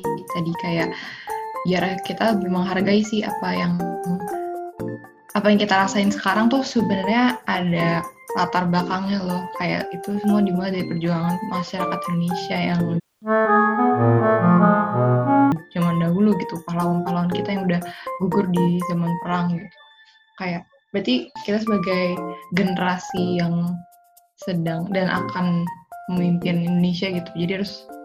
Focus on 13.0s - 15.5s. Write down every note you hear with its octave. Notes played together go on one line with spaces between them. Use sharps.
A3
G#4
B3
A#2
A3
F3
G#3
B2
C#4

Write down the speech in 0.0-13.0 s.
tadi kayak biar kita lebih menghargai sih apa yang apa yang kita rasain sekarang tuh sebenarnya ada latar belakangnya loh kayak itu semua dimulai dari perjuangan masyarakat Indonesia yang